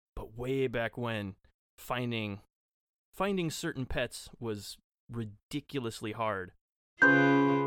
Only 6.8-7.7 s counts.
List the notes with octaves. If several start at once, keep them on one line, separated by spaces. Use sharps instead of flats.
C#3 C#4 F4 G#4 B4 C5 G6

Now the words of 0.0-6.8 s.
but way back when, finding finding certain pets was ridiculously hard.